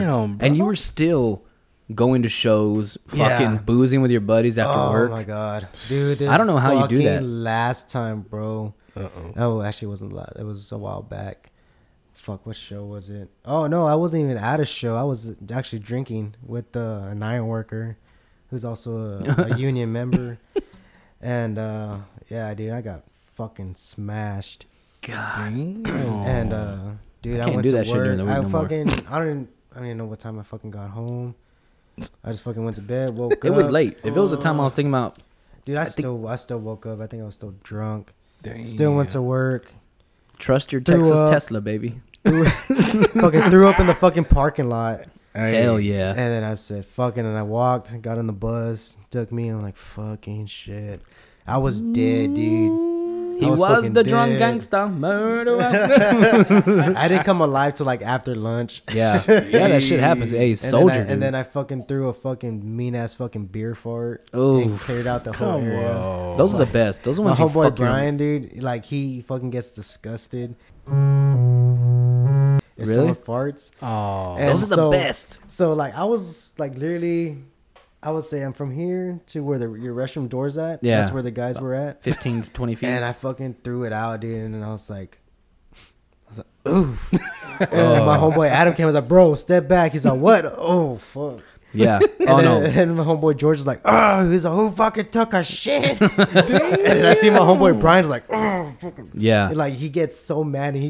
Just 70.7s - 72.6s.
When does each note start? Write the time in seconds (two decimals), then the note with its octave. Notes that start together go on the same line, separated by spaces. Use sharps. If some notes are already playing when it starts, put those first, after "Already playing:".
70.89 C#3
71.34 B2
71.80 B2
72.25 C#3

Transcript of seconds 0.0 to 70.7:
Damn, And you were still going to shows, fucking Yeah. boozing with your buddies after oh work. Oh my god, dude! This I don't know how you do that. Last time, bro. Uh oh. Oh, actually, it wasn't a. It was a while back. Fuck, what show was it? Oh no, I wasn't even at a show. I was actually drinking with uh, an iron worker, who's also a, a union member. And uh, yeah, dude, I got fucking smashed. God. Damn. And uh, dude, I I, can't went do to that shit work. during the week I no more. fucking, I don't, I don't even know what time I fucking got home. I just fucking went to bed. Woke up. It was late. If it was a time I was thinking about, dude, I, I think- still, I still woke up. I think I was still drunk. Damn. Still went to work. trust your Threw Texas up. Tesla, baby. threw, fucking threw up in the fucking parking lot. Hey. Hell yeah. And then I said, fucking, and I walked, got on the bus, took me, and I'm like, fucking shit. I was dead, dude. He I was, was fucking the drunk gangster murderer. I didn't come alive till like after lunch. yeah. Yeah, that shit happens. Hey, And soldier, then, I, and then I fucking threw a fucking mean ass fucking beer fart. Oh, And cleared out the whole Come area. on. Those are the best. Those are My ones you homeboy fuck Brian, dude, like he fucking gets disgusted